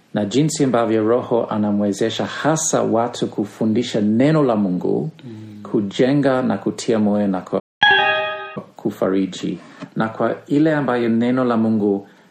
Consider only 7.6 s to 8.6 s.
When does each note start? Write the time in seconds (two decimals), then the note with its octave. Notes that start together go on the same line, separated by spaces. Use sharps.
7.83 G#5
7.91 G4
7.99 D#5